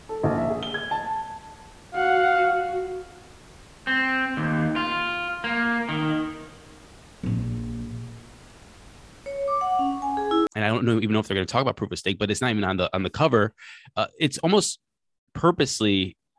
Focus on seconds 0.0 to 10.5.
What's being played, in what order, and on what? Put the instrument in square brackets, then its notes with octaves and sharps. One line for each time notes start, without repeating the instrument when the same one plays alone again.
[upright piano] A4
A#1
E5
G#4
G7
G#6
A5
[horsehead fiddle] F#4 F#5 [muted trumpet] F5
[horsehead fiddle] F#4
[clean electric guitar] C4
D#2
F4
A#3
D#3
[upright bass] A#1 A#2
[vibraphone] C#5
D6
F#5
C#4
G#5
G#4
E4